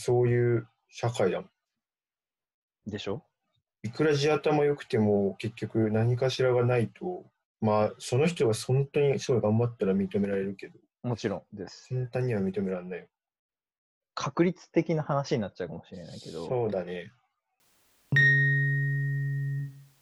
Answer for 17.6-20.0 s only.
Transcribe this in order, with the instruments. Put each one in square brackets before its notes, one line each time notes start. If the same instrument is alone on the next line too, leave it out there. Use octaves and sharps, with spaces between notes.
[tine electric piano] C#3 A#6